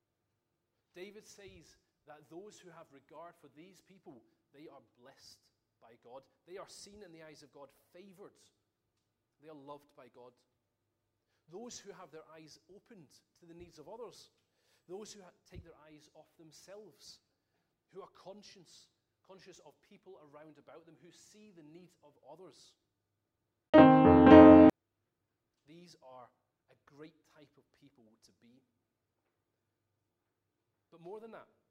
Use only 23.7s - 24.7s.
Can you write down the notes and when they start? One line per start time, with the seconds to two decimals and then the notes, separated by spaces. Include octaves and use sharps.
23.74 D#4
23.78 D#3 C4
24.05 F2
24.26 C4
24.31 F2 D#4